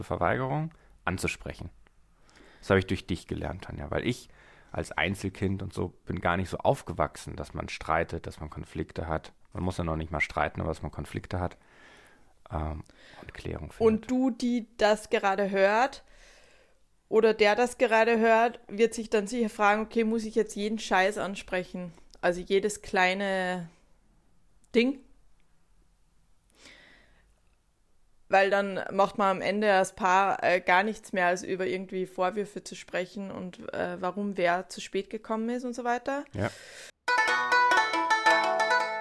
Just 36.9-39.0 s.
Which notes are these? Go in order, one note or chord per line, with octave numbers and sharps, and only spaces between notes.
B4
A4
B2 B3 F#4
B4
F#4
A4
E4
A4
E3 A3 A4
F#4
A4
B4
A4